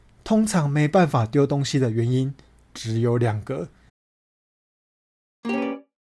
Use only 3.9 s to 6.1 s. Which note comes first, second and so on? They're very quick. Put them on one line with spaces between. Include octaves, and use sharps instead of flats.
A#3 G4 C#4 B4 D5